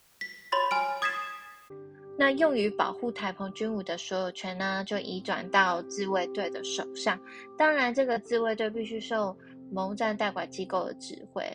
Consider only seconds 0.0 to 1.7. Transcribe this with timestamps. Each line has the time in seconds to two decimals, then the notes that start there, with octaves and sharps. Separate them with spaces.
0.21 B6
0.52 C#5 B5 C6 A6
0.71 G#5 F6 D7
1.02 D#6 G#6 A6 B6 C7 E7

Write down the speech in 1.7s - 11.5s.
那用于保护台澎军武的所有权呢，就移转到自卫队的手上。当然，这个自卫队必须受盟战代管机构的指挥。